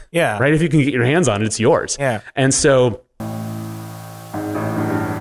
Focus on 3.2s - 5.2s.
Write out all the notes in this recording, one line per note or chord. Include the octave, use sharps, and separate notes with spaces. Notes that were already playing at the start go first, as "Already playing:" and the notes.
Already playing: A1 A2
G#1 G#2
A1 A2
G1 G2
G2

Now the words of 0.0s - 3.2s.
Yeah. right. If you can get your hands on it, it's yours. Yeah. And so